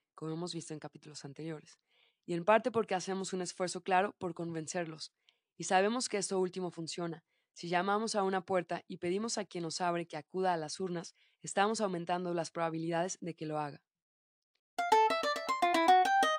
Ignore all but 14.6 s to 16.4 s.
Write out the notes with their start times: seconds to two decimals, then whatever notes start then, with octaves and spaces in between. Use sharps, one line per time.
14.78 F5
14.92 A4
15.10 E5
15.23 D5
15.36 E5
15.49 C6
15.62 F4
15.74 E4
15.88 F#4
16.05 G5
16.23 D#5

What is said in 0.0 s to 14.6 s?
como hemos visto en capítulos anteriores, y en parte porque hacemos un esfuerzo claro por convencerlos. Y sabemos que esto último funciona. Si llamamos a una puerta y pedimos a quien nos abre que acuda a las urnas, estamos aumentando las probabilidades de que lo haga.